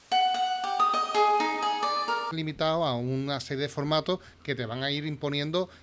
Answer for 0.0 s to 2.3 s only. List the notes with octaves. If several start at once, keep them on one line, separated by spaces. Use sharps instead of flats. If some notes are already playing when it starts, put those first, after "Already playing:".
F#5
F#5
G4
D#6
D#5
G#4
D#4
G#4
D5
A#4